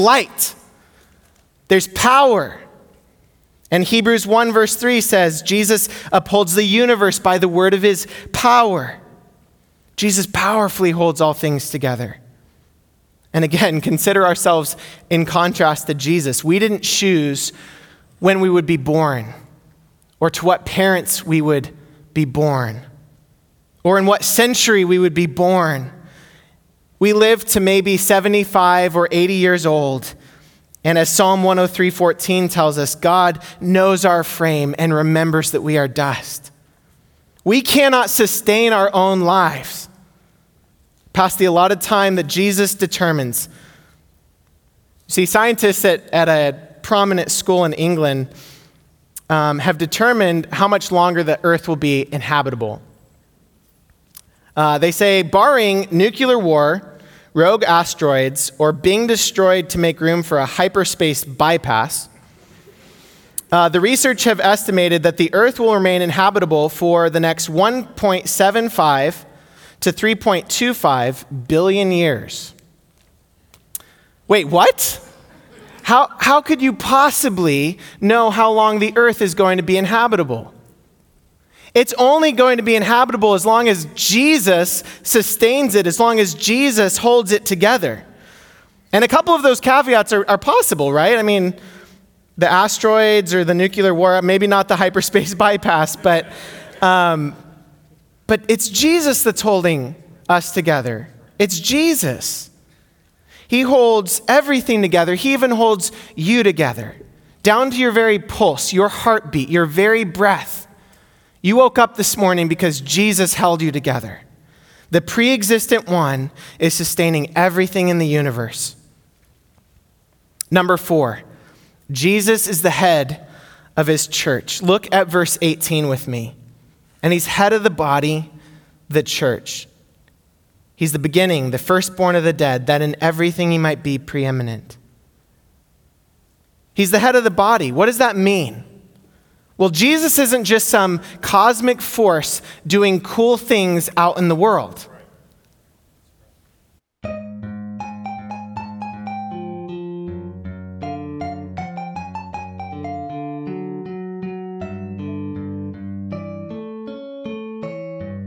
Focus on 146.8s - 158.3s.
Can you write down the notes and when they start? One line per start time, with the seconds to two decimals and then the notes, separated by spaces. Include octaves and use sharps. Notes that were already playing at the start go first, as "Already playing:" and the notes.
147.04 G#2 D#5
147.43 G#2
147.80 G#2 G#5
148.06 G5
148.19 G#2
148.31 G#5
148.57 G#2 A5
148.82 G#5
148.93 G#2
149.07 G5
149.32 F3
149.69 F3
150.08 F#2
150.45 F#2
150.82 D3 F5
151.21 F#2 F5
151.58 F3 F#5
151.77 G5
151.96 F#2 G#5
152.15 A5
152.34 F#2 G#5
152.60 G5
152.72 D3
152.84 F5
153.10 D3
153.47 F#3
153.86 F#3
154.23 F#3
154.61 G2 E5
154.99 D3
155.36 G2
155.74 G2
156.12 E3 D5
156.50 A3
156.87 C#4
157.26 A3
157.63 E3 C#5
158.01 G2